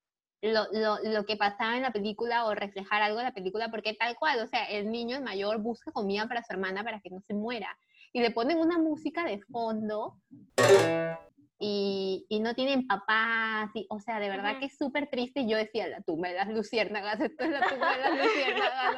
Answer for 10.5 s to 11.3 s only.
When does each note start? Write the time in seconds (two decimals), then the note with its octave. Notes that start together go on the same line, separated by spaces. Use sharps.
10.58 B2
10.63 D3
10.69 G3
10.74 A#2
10.79 E3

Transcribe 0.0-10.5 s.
lo, lo, lo, que pasaba en la película o reflejar algo en la película, porque tal cual, o sea, el niño, el mayor, busca comida para su hermana para que no se muera. Y le ponen una música de fondo